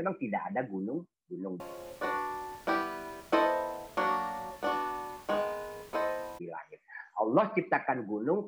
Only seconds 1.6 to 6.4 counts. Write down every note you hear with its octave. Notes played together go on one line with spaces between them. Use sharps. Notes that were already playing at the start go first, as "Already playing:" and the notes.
Already playing: F3 G#3 C#4
D4 F#4 B4 D5
G3 B3 E4 G4
B3 E4 A4 C5 D#5
F#3 A#3 D4 F#4
B3 D4 F#4
D#3 G#3 B3
B3 E4 A4 C5 D#5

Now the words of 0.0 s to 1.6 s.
memang tidak ada gunung gunung